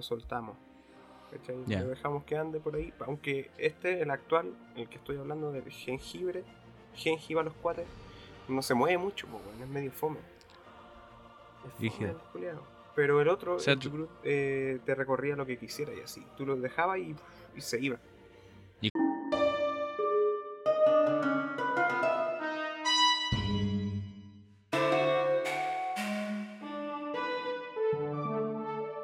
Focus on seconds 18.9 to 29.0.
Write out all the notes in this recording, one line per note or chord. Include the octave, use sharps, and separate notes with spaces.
C#4 E4
D5
G#4
D#5
D4
D3
C#4
B4
F4
B3
E5
D#4
B5
G2 G#3
D3 E4 C5
F#4
F#5
G#3
D4
B4
A4
D3
D6
A3
A3
A4
D5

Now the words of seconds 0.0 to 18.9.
soltamos. ¿Cachai? Ya. Lo dejamos que ande por ahí. Aunque este, el actual, el que estoy hablando del jengibre, jengibre a los cuates, no se mueve mucho, pues, weón, es medio fome. Es fome. Pero el otro, O sea, el tú- chucrut, eh, te recorría lo que quisiera y así. Tú lo dejabas y, y se iba. ¿Y